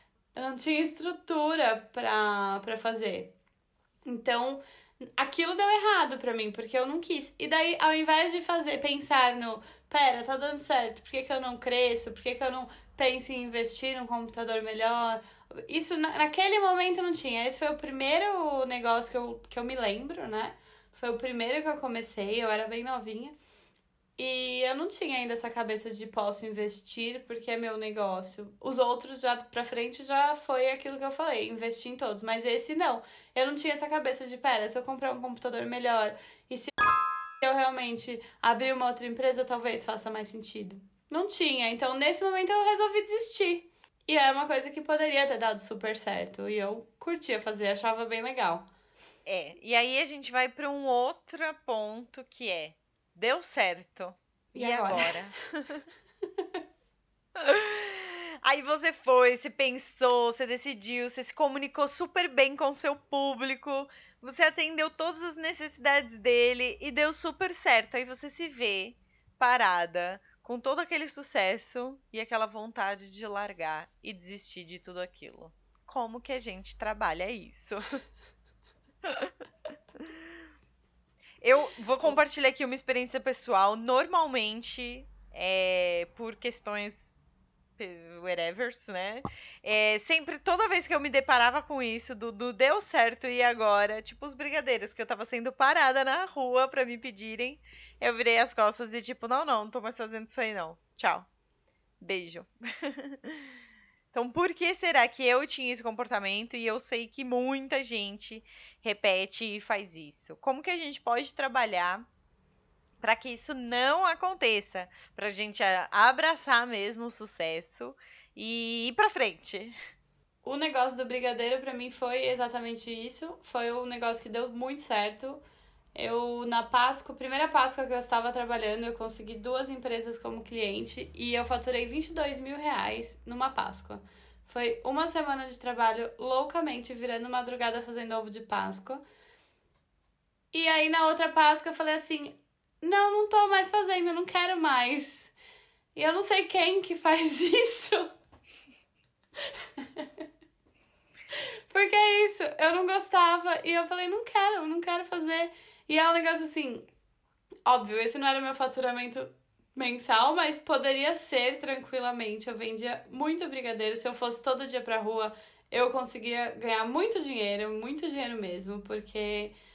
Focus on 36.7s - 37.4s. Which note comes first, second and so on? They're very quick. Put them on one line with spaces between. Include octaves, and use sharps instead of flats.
G#6 D#6 D#7 C6 E6